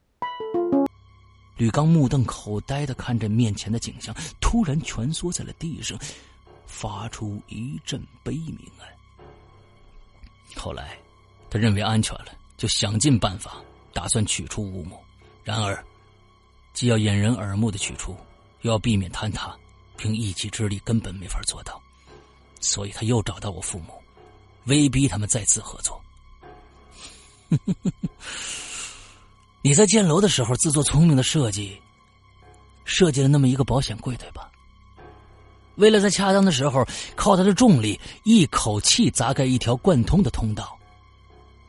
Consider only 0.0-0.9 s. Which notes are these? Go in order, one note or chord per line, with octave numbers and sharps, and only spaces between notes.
B5
A4
F4
C#4